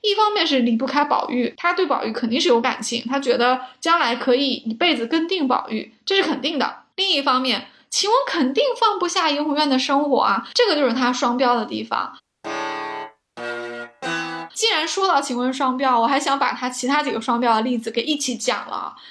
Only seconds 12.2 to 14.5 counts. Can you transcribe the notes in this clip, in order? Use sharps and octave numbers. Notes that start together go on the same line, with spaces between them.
A2 D3 G#3
A#2
E3 B3 C4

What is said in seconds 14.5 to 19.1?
既然说到晴雯双标，我还想把他其他几个双标的例子给一起讲了。